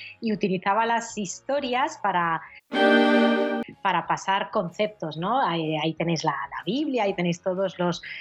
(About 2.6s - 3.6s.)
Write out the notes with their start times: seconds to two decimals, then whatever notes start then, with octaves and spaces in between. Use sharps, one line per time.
2.73 A#3 D4 D#4 G4 G5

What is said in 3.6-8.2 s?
para pasar conceptos, ¿no? Ahí, ahí tenéis la, la Biblia, ahí tenéis todos los,